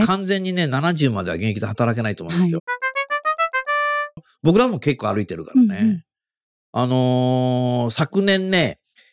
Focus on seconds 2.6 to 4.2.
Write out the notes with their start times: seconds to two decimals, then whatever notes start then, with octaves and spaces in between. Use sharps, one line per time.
2.68 B4
2.83 C5
2.96 C#5
3.11 D5
3.26 D#5
3.39 E5
3.54 C5
3.68 D5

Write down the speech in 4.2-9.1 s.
は僕らも結構歩いてるからね。うんうんあのー昨年ね、